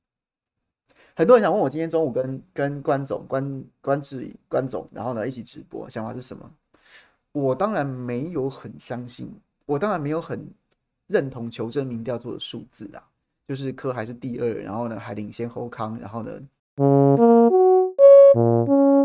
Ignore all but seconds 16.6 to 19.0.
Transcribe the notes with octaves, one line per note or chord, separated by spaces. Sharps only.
C#3
A#3
F#4
C#5
A#2
C#4